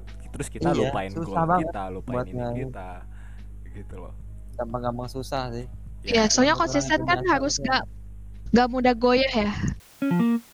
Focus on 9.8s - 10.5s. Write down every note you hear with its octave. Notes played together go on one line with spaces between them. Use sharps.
C#4
F3
A#3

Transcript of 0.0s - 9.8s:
Terus kita Iya, lupain goal kita lupain buat ini kita gitu loh. Gampang-gampang susah sih. Ya, soalnya orang konsisten kan harus gak gak mudah goyah ya.